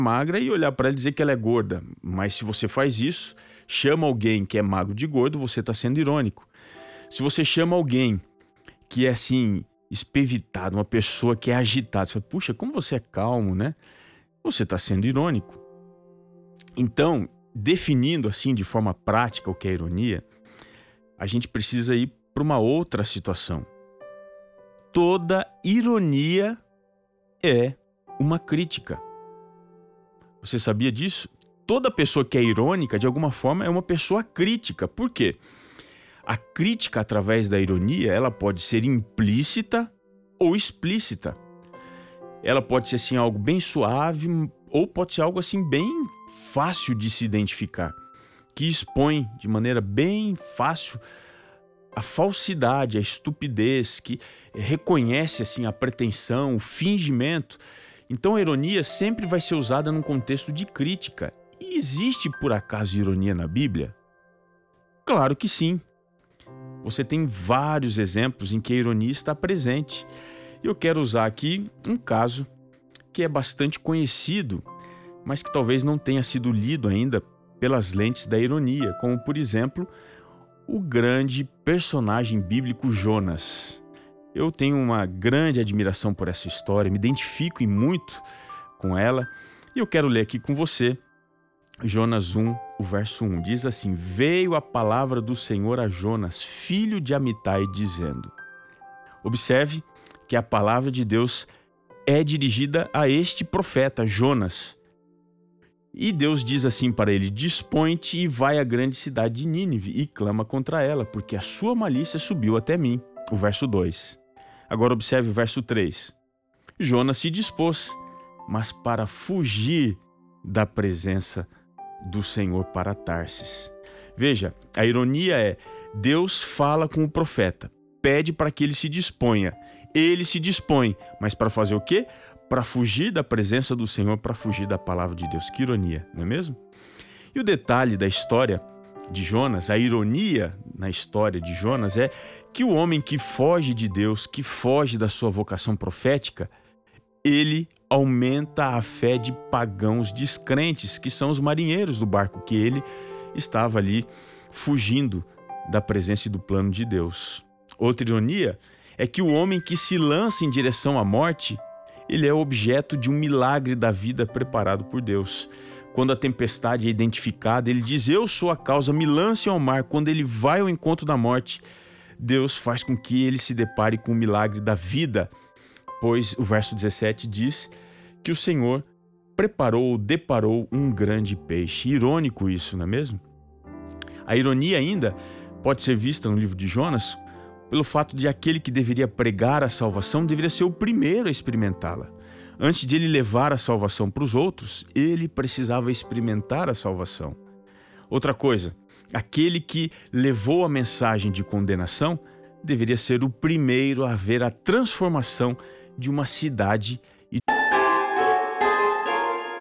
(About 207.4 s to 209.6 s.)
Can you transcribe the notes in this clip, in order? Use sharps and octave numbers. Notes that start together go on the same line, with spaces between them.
A5
E4 G4 C5 G#5
F#4 A4 C#5
G#4 C5 D#5 A5
F4 A#4 C#5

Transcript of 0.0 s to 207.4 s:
magra e olhar para ela e dizer que ela é gorda. Mas se você faz isso, chama alguém que é magro de gordo, você está sendo irônico. Se você chama alguém que é assim, espevitado, uma pessoa que é agitada, você fala, puxa, como você é calmo, né? Você está sendo irônico. Então, definindo assim de forma prática o que é ironia, a gente precisa ir para uma outra situação. Toda ironia é uma crítica. Você sabia disso? Toda pessoa que é irônica, de alguma forma, é uma pessoa crítica. Por quê? A crítica através da ironia, ela pode ser implícita ou explícita. Ela pode ser assim algo bem suave ou pode ser algo assim bem fácil de se identificar, que expõe de maneira bem fácil a falsidade, a estupidez, que reconhece assim a pretensão, o fingimento. Então a ironia sempre vai ser usada num contexto de crítica. E existe por acaso ironia na Bíblia? Claro que sim. Você tem vários exemplos em que a ironia está presente. Eu quero usar aqui um caso que é bastante conhecido, mas que talvez não tenha sido lido ainda pelas lentes da ironia, como por exemplo o grande personagem bíblico Jonas. Eu tenho uma grande admiração por essa história, me identifico em muito com ela e eu quero ler aqui com você Jonas 1, o verso 1. Diz assim: Veio a palavra do Senhor a Jonas, filho de Amitai, dizendo. Observe que a palavra de Deus é dirigida a este profeta, Jonas. E Deus diz assim para ele: Dispõe-te e vai à grande cidade de Nínive e clama contra ela, porque a sua malícia subiu até mim. O verso 2. Agora observe o verso 3. Jonas se dispôs, mas para fugir da presença do Senhor para Tarsis. Veja, a ironia é: Deus fala com o profeta, pede para que ele se disponha. Ele se dispõe, mas para fazer o quê? para fugir da presença do Senhor, para fugir da palavra de Deus. Que ironia, não é mesmo? E o detalhe da história de Jonas, a ironia na história de Jonas é que o homem que foge de Deus, que foge da sua vocação profética, ele aumenta a fé de pagãos descrentes, que são os marinheiros do barco que ele estava ali fugindo da presença e do plano de Deus. Outra ironia é que o homem que se lança em direção à morte ele é objeto de um milagre da vida preparado por Deus. Quando a tempestade é identificada, ele diz: Eu sou a causa, me lance ao mar. Quando ele vai ao encontro da morte, Deus faz com que ele se depare com o milagre da vida, pois o verso 17 diz que o Senhor preparou, deparou um grande peixe. Irônico isso, não é mesmo? A ironia ainda pode ser vista no livro de Jonas pelo fato de aquele que deveria pregar a salvação deveria ser o primeiro a experimentá-la. Antes de ele levar a salvação para os outros, ele precisava experimentar a salvação. Outra coisa, aquele que levou a mensagem de condenação deveria ser o primeiro a ver a transformação de uma cidade e